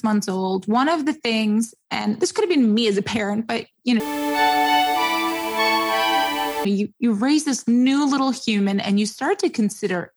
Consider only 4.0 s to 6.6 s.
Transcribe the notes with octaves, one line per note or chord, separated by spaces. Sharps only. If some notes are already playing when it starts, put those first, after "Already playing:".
Already playing: D4 A4
F#5 A5
F#5 A5
A3 E4 A4 B5 D6
A5 C#6
G5 B5
D4 A4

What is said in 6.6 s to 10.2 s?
you you raise this new little human and you start to consider